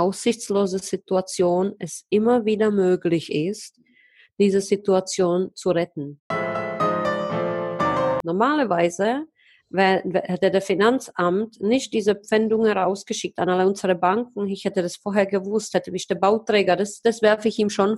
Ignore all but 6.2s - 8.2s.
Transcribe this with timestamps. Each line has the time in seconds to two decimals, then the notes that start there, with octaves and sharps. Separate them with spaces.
6.30 A2 F3 G#3 E5 E6
6.55 E5 E6
6.80 G#2 F3 G#3 D#5 D#6
7.05 D5 D6
7.30 A#2 F3 A3
7.79 E2 C3 D#3 F#3 D5 D6
7.96 C5 C6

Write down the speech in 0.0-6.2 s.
aussichtslosen Situation es immer wieder möglich ist, diese Situation zu retten.